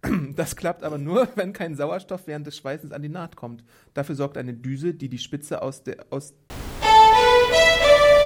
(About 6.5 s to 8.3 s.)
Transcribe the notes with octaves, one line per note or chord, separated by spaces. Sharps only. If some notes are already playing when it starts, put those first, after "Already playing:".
A4
B4
E5
D5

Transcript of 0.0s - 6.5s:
Das klappt aber nur, wenn kein Sauerstoff während des Schweißens an die Naht kommt. Dafür sorgt eine Düse, die die Spitze aus der, aus